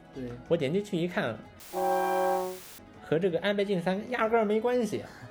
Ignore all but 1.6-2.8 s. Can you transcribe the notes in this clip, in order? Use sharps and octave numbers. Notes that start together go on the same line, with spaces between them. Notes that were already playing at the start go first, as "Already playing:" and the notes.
F#3 E4 C#5 G5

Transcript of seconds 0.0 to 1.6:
对，我点进去一看，